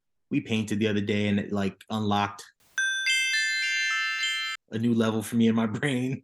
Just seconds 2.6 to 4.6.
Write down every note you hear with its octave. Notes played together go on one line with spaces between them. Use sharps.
G6
C7 E7 G7
A6
D7 F7
E6
A6 C7 G7